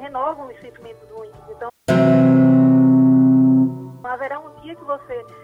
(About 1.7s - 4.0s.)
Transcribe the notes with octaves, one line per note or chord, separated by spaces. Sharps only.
C3 E3 F#3 C4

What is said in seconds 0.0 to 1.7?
renovam os sentimentos ruins. Então